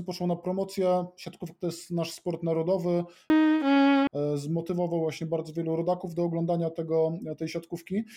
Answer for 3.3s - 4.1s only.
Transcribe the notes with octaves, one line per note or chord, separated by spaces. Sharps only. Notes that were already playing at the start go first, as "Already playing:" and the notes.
Already playing: D#4
C#4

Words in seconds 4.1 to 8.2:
zmotywował właśnie bardzo wielu rodaków do oglądania tego, tej siatkówki